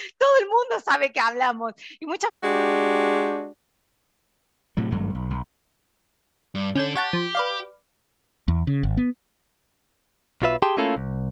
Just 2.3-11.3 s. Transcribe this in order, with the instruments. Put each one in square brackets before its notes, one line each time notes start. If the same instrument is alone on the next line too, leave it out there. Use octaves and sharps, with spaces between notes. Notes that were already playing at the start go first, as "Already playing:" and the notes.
[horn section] G#3 D4 F#4 G4
[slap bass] A2 C3 F#3
G#1 G2 F#3 A3
B1
B1
[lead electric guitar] G2
[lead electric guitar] D3 A4 [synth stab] C#4 G6 E7
[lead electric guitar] G4 [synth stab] C#5 F#5 A5
[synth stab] F3
B4 D5 F5
[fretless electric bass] E2
C#3
G#1
B3
[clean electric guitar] B1 F#3 F4 B4 E5
G4 G#4 G5 A5 C6
A3 A#3 C#4 E4 F4 A4
C2